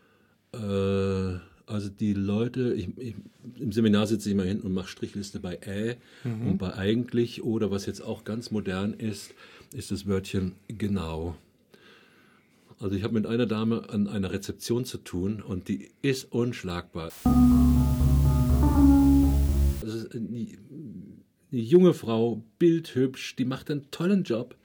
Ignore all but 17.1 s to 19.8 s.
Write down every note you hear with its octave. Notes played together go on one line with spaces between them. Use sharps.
C#2 B3
C#2
B2
C#2
B2
C#2
D4
C#2 C#4
C#2
C#2
C#2